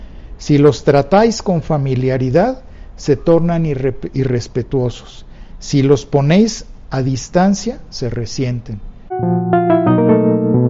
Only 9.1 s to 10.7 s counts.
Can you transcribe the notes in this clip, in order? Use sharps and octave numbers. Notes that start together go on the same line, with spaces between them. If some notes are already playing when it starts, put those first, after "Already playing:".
Already playing: F#4 F#5
A#2 F3
F4 F5
E4 E5
B2 F#3 D#4 D#5
A#3 A#4
A3 A4
B2